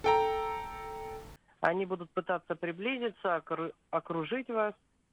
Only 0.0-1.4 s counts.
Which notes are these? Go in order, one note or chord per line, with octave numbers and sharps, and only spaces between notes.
A4 G5 A#5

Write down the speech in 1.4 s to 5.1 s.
Они будут пытаться приблизиться, окру- окружить вас,